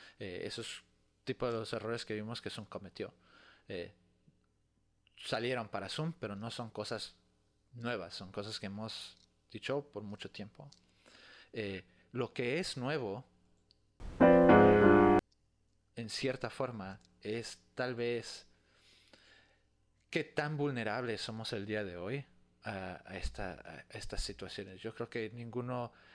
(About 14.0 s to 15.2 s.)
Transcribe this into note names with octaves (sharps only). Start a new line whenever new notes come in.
F3 C4 F4 B4 D5
G#2 G#3
G3 D4 F4